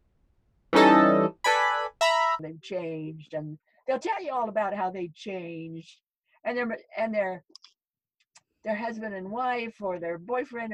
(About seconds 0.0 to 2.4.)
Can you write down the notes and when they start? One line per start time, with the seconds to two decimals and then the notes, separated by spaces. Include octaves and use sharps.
0.73 E3 G3 C#4 D#4 A4 D#5
1.44 A4 B4 D5 G#5 B5
2.01 E5 A#5 B5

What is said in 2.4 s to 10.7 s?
they've changed and they'll tell you all about how they changed and their and their their husband and wife or their boyfriend